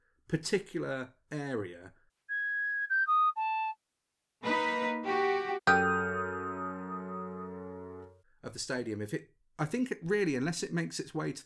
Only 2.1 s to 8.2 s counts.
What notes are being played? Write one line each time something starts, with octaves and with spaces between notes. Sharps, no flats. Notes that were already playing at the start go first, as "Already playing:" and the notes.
G#6
G6
D#6
A5
A#3 D#4 B4
F#4 G4
F#2 G4 A4 D#6 F6 G6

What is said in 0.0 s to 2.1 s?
particular area